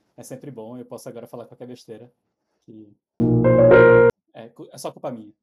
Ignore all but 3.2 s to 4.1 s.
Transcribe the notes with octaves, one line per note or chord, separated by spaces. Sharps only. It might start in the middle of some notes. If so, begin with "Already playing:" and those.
Already playing: B1 A#2 F3 A#3 D#4
C5
C#5
A#4 C5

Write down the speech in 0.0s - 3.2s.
é sempre bom. Eu posso agora falar qualquer besteira. Que